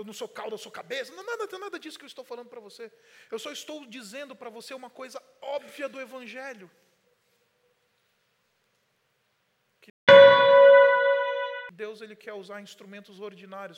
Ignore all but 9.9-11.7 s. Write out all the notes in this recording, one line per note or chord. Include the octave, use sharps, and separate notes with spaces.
B4 C#5